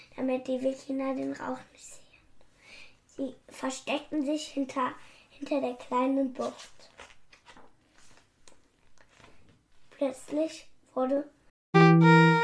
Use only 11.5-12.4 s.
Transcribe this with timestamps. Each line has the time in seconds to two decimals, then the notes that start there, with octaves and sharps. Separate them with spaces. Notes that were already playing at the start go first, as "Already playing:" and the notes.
11.75 E3 G4
12.03 A#4